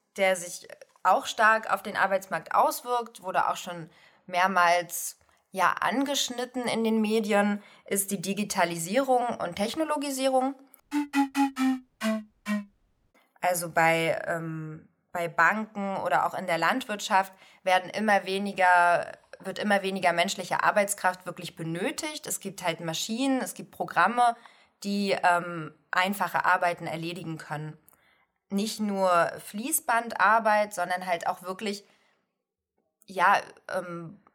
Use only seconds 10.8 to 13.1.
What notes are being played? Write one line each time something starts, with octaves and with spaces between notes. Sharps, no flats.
D4
C#4
C#4
C4
A3
G#3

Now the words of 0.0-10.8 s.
der sich auch stark auf den Arbeitsmarkt auswirkt, wurde auch schon mehrmals ja angeschnitten in den Medien, ist die Digitalisierung und Technologisierung.